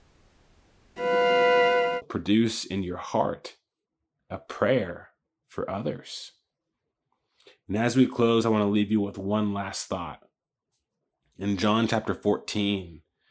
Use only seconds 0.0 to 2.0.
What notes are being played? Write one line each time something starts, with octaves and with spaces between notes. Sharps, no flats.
B4 F5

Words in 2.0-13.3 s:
produce in your heart a prayer for others. And as we close, I want to leave you with one last thought. In John chapter 14,